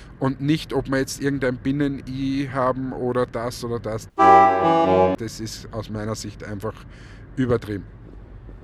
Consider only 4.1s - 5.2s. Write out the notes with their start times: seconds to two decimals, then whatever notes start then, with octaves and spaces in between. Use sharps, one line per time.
4.19 F#2 E4 G4
4.40 F#2
4.62 E3
4.83 F#2